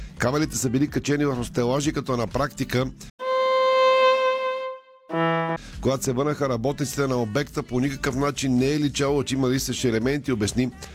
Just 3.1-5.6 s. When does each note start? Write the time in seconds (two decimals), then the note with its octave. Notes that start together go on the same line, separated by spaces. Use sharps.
3.24 C5
5.12 E3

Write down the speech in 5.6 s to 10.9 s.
когато се върнаха работниците на обекта, по никакъв начин не е личало, че има лисещи елементи, обясни